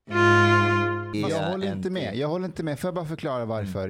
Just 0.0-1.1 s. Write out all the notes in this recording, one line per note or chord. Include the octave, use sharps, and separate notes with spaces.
G#2 F4